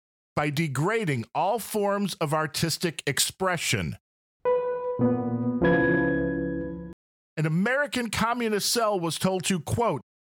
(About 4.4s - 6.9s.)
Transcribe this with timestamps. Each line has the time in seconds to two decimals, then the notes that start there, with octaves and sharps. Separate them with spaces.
4.45 B4
4.99 A#2 B3
5.61 C#2 F3 C#4 E4 B4 G#6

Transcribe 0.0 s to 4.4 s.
by degrading all forms of artistic expression.